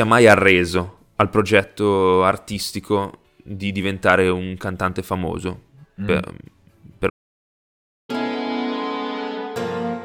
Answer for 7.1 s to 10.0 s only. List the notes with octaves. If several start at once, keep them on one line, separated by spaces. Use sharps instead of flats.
G#3 B3 C#4 E4 G#4 A4
G2 F3 A#3